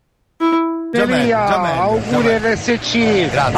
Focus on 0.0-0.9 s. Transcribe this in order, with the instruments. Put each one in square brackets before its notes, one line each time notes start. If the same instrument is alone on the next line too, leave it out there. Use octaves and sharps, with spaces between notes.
[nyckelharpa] E4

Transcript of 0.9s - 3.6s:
già meglio, Elia, già meglio, auguri già RSC. Grazie,